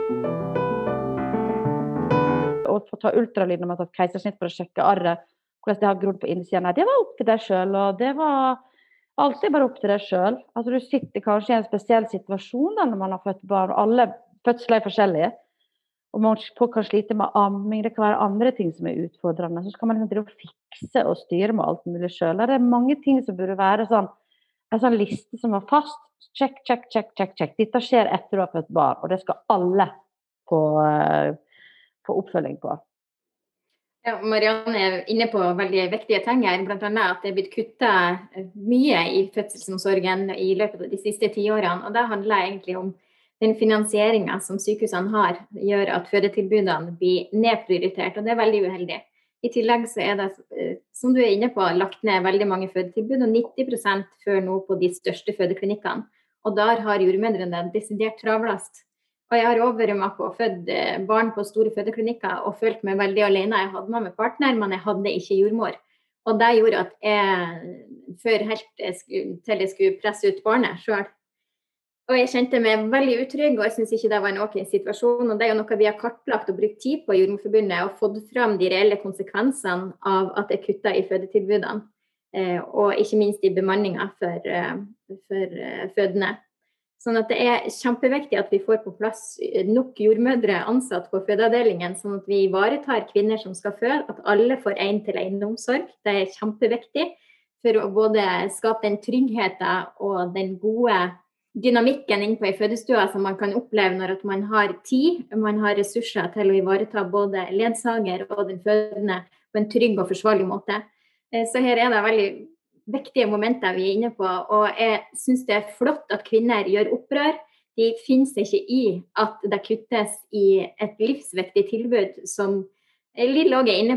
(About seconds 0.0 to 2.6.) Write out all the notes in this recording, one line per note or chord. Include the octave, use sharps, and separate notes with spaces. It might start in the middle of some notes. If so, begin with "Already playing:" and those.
Already playing: A4
B2
E3 D5
C2
C2 B4
A3
C2 D5
C3
C2
A3
A3
D3
A3
E2
D3 B4
E2
A4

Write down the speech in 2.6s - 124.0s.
å få ta ultralyd når man har tatt keisersnitt for å sjekke arret, hvordan det har grodd på innsida. Nei, det var opp til deg sjøl, og det var alltid bare opp til deg sjøl. Altså, du sitter kanskje i en spesiell situasjon da, når man har født barn, alle fødsler er forskjellige. Og man kan slite med amming, det kan være andre ting som er utfordrende. Så skal man liksom fikse og styre med alt mulig sjøl. Det er mange ting som burde være sånn, en sånn liste som var fast. Check, check, check, check, check. Dette skjer etter du har født barn, og det skal alle få, eh, få oppfølging på. Ja, Marianne er inne på veldig viktige ting her, bl.a. at det er blitt kutta mye i fødselsomsorgen i løpet av de siste tiårene. Og det handler egentlig om den finansieringa som sykehusene har, gjør at fødetilbudene blir nedprioritert, og det er veldig uheldig. I tillegg så er det, eh, som du er inne på, lagt ned veldig mange fødetilbud, og 90% før nå på de største fødeklinikkene. Og der har jordmødrene desidert travlest. Og jeg har vært med på å føde barn på store fødeklinikker og følt meg veldig alene. Jeg hadde med meg partner, men jeg hadde ikke jordmor. Og det gjorde at jeg, før helt til jeg skulle presse ut barnet sjøl, og jeg kjente meg veldig utrygg, og jeg syns ikke det var en OK situasjon. Og det er jo noe vi har kartlagt og brukt tid på i Jordmorforbundet, og fått fram de reelle konsekvensene av at jeg kutta i fødetilbudene. Eh, og ikke minst i bemanninga for, eh, for eh, fødende. Sånn at det er kjempeviktig at vi får på plass nok jordmødre ansatt på fødeavdelingen, sånn at vi ivaretar kvinner som skal føde, at alle får én-til-én-omsorg. Det er kjempeviktig for å både skape den tryggheten og den gode dynamikken inne på ei fødestue som man kan oppleve når man har tid, man har ressurser til å ivareta både ledsager og den fødende på en trygg og forsvarlig måte. Eh, så her er det veldig viktige momenter vi er inne på. Og jeg syns det er flott at kvinner gjør opprør. De finner seg ikke i at det kuttes i et livsviktig tilbud som Lill òg er inne